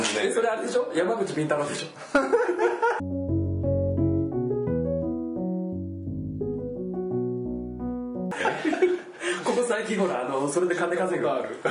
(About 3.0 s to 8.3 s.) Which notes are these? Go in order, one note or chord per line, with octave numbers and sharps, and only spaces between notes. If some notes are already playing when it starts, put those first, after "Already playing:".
Already playing: F#2
C#4
F#1 E4
E4
F#1 C#4
C#3 E4
B2 F#4
G#4
E2 B4
C#5
B3 E4
F#3
F#2
G#1
B3 G#4
B4
F#3 F#4
F#4
B2 F#4
B1
B3
F#3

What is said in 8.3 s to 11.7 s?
ここ最近ほらあのそれで金稼ぐある？